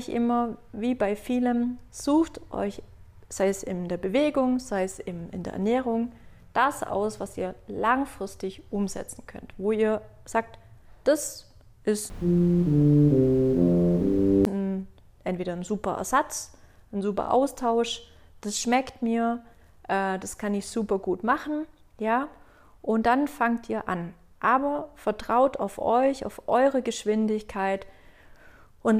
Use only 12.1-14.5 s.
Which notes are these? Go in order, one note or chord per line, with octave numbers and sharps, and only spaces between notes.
F3
D3
C3
F2
G2